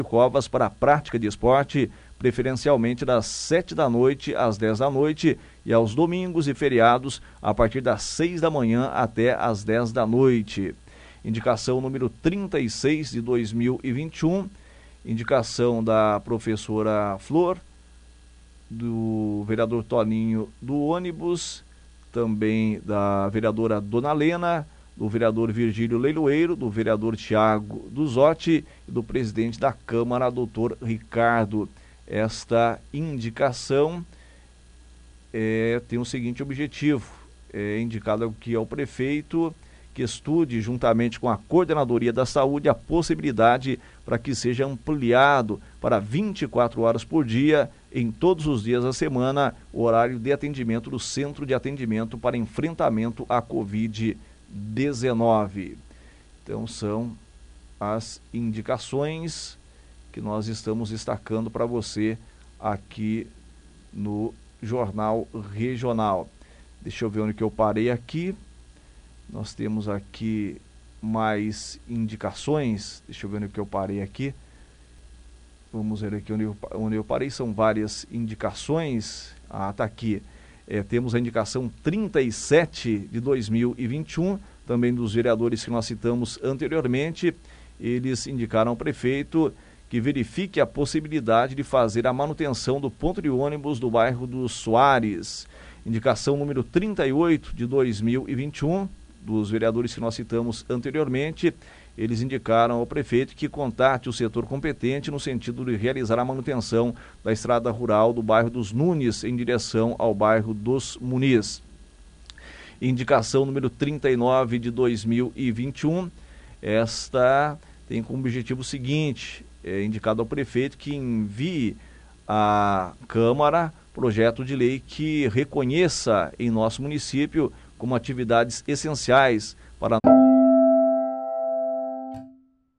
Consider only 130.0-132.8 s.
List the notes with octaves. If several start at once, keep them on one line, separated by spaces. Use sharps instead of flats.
C4 E5